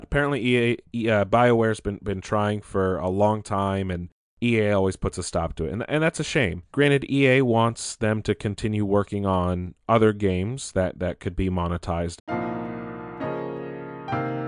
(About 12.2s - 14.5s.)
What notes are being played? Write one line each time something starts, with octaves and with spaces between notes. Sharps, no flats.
C2 A#2 F3 A#3 D#4 F5
C#3 F3 A#3 C#4 D#5
G5
C3 D#3 A#3 F5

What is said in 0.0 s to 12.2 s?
Apparently, EA, uh, BioWare's been been trying for a long time, and EA always puts a stop to it, and and that's a shame. Granted, EA wants them to continue working on other games that that could be monetized,